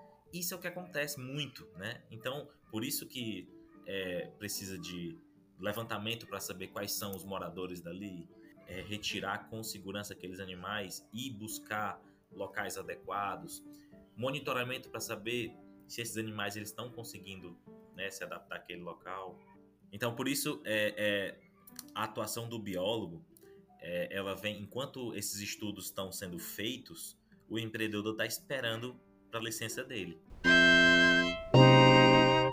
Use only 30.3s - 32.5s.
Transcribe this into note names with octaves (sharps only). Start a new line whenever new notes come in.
F2 E5 C6 G6
F#1 C3 D#4 G4 C5 A#5